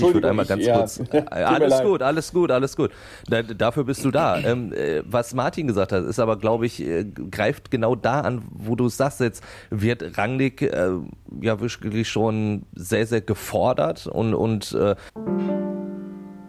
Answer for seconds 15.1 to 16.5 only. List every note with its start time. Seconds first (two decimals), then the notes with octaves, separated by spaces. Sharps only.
15.16 A3
15.26 F3 G3
15.48 D4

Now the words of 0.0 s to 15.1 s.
Ich würde einmal ganz ich, kurz. Ja. Alles gut, alles gut, alles gut. Da, dafür bist du da. Ähm, äh, was Martin gesagt hat, ist aber, glaube ich, äh, greift genau da an, wo du sagst, jetzt wird Rangnick äh, ja wirklich schon sehr, sehr gefordert und, und äh,